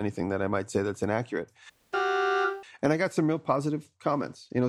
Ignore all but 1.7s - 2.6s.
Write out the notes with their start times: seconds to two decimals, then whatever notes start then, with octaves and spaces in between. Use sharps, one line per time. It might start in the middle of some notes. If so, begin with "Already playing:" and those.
1.94 F#4 G4 F6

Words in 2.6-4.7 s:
And I got some real positive comments, you know.